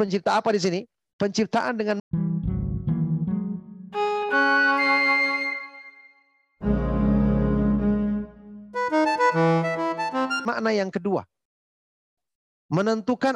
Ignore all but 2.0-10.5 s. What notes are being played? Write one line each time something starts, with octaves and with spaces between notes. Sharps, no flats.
E3 G3
G#1 C#2 F#3
D#3 E3 F#3 A#3
F#3 G#3
G#4
C#4 F#6
C7
A#1 C#3 G#3
G#3
B4
D#4
A5
B4
E3
E5
E4
A5
C4
F6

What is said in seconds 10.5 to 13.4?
makna yang kedua. Menentukan